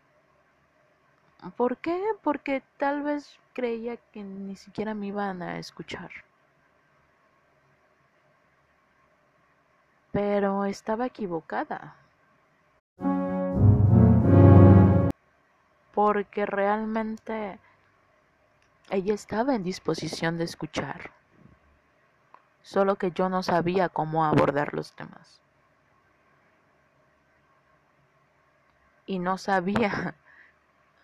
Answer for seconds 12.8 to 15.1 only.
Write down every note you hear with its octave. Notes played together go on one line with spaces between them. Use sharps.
F#3 C#4
G1 C#2 G#2 B2
F2 A#2 F#3 A3
E2 G2 B2 D#3 F3 C#4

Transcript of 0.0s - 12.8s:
¿Por qué? Porque tal vez creía que ni siquiera me iban a escuchar. Pero estaba equivocada.